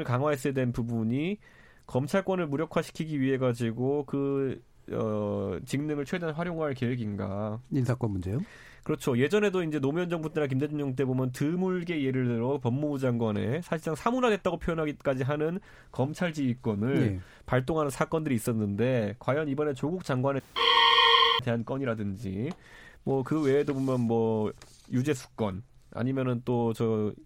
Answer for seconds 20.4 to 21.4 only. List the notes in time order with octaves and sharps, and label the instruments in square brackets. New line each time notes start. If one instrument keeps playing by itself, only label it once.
[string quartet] A#4 B4 A#5 [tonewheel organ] C6 C#6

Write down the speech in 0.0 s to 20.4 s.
강화했어야 된 부분이 검찰권을 무력화시키기 위해 가지고 그 어, 직능을 최대한 활용할 계획인가. 인사권 문제요? 그렇죠. 예전에도 이제 노무현 정부 때나 김대중 때 보면 드물게 예를 들어 법무부 장관의 사실상 사문화됐다고 표현하기까지 하는 검찰 지휘권을 네. 발동하는 사건들이 있었는데 과연 이번에 조국 장관에